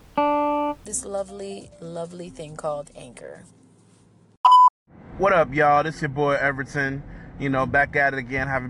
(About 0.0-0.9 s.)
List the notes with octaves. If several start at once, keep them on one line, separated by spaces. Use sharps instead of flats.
D4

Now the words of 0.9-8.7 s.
this lovely, lovely thing called Anchor. What up, y'all? This your boy Everton. You know, back at it again. Haven't